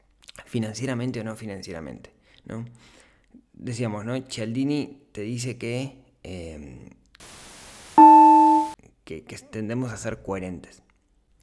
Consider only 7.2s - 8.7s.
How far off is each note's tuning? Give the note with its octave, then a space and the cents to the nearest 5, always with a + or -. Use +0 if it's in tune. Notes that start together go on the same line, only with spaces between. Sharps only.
D#4 +10 A5 +0